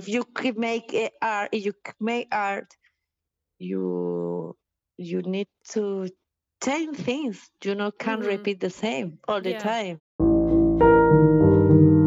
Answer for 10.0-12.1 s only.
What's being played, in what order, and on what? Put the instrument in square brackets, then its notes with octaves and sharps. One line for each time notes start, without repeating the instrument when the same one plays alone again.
[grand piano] A1
A1
A1 A#4
D#3
G2
D#3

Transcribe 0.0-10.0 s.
if you could make it art, if you make art, you you need to change things. You know, can't Mhm. repeat the same all the Yeah, time.